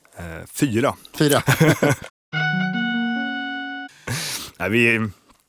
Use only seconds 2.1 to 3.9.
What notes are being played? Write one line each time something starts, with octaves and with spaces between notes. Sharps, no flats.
D#3 F#5
F#3
A#3 F#5
A#3
C#4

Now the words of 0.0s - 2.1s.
eh, fyra. Fyra?